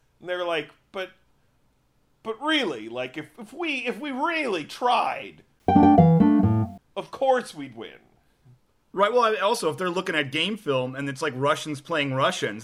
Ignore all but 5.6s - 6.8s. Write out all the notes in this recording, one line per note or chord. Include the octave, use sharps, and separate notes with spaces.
G5
A3 D4
G5
E3 F5
A3 D4
A2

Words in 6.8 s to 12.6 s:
of course we'd win. Right. Well, I- also, if they're looking at game film and it's like Russians playing Russians,